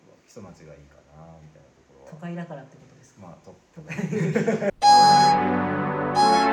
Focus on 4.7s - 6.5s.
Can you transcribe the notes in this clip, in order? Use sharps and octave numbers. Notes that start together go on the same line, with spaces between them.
G2 D3 F#3 B3 G#5
F#3 A3 C#4 F4 A4 G#5